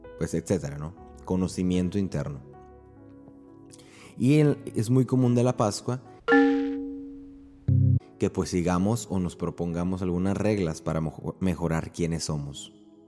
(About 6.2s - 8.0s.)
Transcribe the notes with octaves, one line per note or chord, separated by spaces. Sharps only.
C#4 A#4
G2 C3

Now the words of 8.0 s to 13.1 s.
que pues sigamos o nos propongamos algunas reglas para mejo- mejorar quiénes somos.